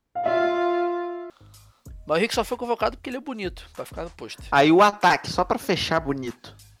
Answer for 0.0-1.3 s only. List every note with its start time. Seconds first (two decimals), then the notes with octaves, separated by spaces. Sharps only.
0.15 F5
0.25 F4 E5